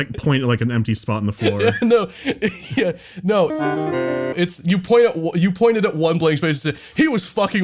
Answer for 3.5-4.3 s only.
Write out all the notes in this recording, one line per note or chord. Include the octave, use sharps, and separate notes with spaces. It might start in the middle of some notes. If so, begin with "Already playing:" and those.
Already playing: D#4
D3
G4
D#3
F4
C3
D4